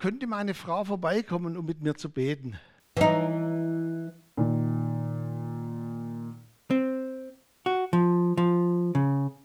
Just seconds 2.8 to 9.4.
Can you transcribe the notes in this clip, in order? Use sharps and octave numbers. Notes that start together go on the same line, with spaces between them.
E3 D#4
A#2 D#3
C4
F#4
F3
F3
C#3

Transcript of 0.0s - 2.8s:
könnte meine Frau vorbeikommen, um mit mir zu beten.